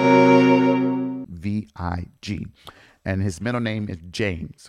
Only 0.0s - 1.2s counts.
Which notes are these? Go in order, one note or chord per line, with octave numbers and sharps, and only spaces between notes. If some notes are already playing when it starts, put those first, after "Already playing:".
Already playing: C3 F#3 A#4 C#5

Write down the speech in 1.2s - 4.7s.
V I G. And his middle name is James.